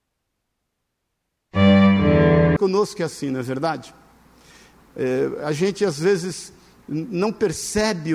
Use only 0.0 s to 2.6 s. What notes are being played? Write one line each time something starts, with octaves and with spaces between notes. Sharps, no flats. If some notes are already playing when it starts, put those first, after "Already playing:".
G2 D5
E2 D3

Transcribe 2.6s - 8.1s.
conosco é assim, não é verdade? É, a gente às vezes não percebe